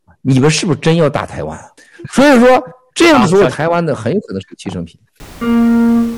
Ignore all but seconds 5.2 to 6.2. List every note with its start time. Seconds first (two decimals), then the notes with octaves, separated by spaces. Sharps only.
5.41 A#3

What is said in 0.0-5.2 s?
你们是不是真要打台湾？所以说，这个时候台湾的很有可能是牺牲品